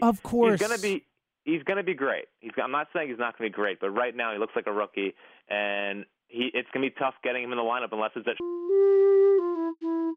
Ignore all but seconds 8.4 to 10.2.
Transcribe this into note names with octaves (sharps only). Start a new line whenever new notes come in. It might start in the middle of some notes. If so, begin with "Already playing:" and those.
Already playing: F4
G4
F4
E4
E4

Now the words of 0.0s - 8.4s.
Of course. He's going to be he's going to be great. He's I'm not saying he's not going to be great, but right now he looks like a rookie and he it's going to be tough getting him in the lineup unless it's at